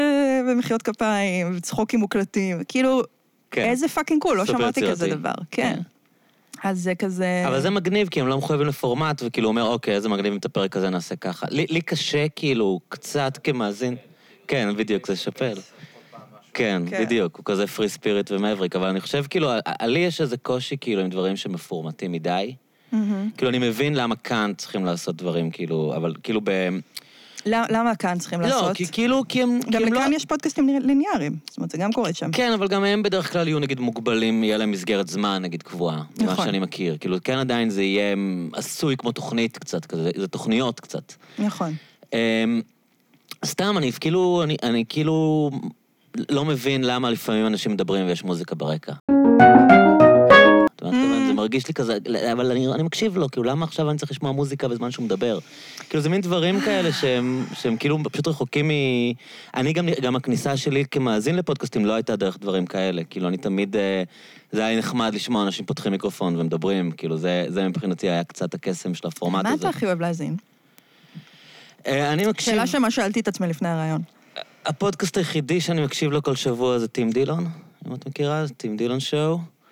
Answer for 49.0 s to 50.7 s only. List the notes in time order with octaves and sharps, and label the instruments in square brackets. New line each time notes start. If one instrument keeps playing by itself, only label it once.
[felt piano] C#4
A#3
[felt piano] B2 [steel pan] F#5
[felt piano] C4
[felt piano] G3 [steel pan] F5
[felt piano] D#4
[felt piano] B2 [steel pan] D#5
[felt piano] B3
[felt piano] G#3 [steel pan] C#5
[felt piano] D#4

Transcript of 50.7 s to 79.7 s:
אתה יודע, Mm. זה מרגיש לי כזה, אבל אני, אני מקשיב לו, כאילו, למה עכשיו אני צריך לשמוע מוזיקה בזמן שהוא מדבר? כאילו, זה מין דברים כאלה שהם, שהם כאילו פשוט רחוקים מ... אני גם, גם הכניסה שלי כמאזין לפודקאסטים לא הייתה דרך דברים כאלה. כאילו, אני תמיד, אה, זה היה נחמד לשמוע אנשים פותחים מיקרופון ומדברים, כאילו, זה, זה מבחינתי היה קצת הקסם של הפורמט מה הזה. אתה הכי אוהב להאזין? אה, אני מקשיב... שאלה שמה שאלתי את עצמי לפני הרעיון. הפודקאסט היחידי שאני מקשיב לו כל שבוע זה טים דילון, אם את מכירה, טים דילון שואו.